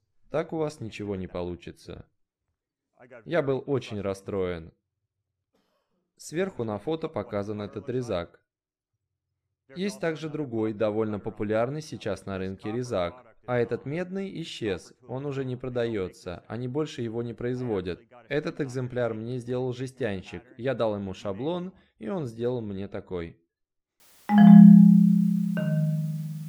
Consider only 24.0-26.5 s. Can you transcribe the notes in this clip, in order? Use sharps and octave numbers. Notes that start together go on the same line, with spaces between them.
G#3
F3
G#3
D#3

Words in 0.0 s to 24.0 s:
Так у вас ничего не получится. Я был очень расстроен. Сверху на фото показан этот резак. Есть также другой, довольно популярный сейчас на рынке резак. А этот медный исчез, он уже не продается, они больше его не производят. Этот экземпляр мне сделал жестянщик, я дал ему шаблон, и он сделал мне такой.